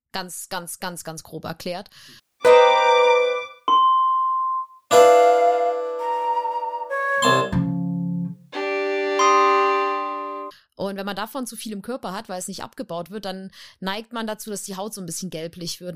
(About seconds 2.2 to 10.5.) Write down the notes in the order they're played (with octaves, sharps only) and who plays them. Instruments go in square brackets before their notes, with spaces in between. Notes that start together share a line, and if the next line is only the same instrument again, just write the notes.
[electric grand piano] B4 [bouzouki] C5 D#5 G5 [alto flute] A#5 [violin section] D6
[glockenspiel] C6
[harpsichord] D4 E4 B4 [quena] F5
[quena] A#5
C#5
[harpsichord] C2 A5 C6
[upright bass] C#3 F3
[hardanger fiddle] D4 G4
[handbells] C6 D#6